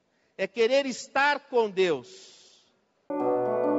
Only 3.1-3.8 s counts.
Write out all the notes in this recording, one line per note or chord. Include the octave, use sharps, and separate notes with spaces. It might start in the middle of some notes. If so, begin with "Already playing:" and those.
Already playing: F#3 D4
B2
A3
D4